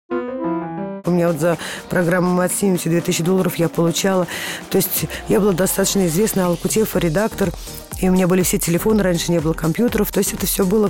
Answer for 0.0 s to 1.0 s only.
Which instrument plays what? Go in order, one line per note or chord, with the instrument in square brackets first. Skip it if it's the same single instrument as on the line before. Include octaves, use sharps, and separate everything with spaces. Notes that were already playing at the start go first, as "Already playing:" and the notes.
[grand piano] B3 [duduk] F4
[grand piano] C4
[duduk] E4
[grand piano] F3
E3
G3